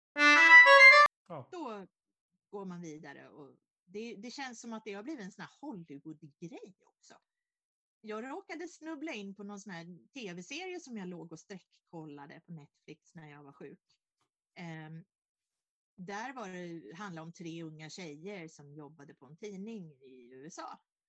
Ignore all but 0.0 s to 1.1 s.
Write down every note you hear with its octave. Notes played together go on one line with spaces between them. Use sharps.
D4
E4
B5
C#5
C6
D5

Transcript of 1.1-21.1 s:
Ja. Då går man vidare och det, det känns som att det har blivit en sån här Hollywood-grej också. Jag råkade snubbla in på någon sån här tv-serie som jag låg och sträckkollade på Netflix när jag var sjuk. Um, där var det handlade om tre unga tjejer som jobbade på en tidning i USA.